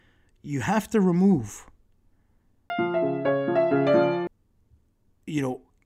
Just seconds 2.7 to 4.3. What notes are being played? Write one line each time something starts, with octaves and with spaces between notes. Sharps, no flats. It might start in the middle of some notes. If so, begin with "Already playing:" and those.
Already playing: F5
F3
E5
C#3
C#3 C#5
F3
E5
C#3
D5
F3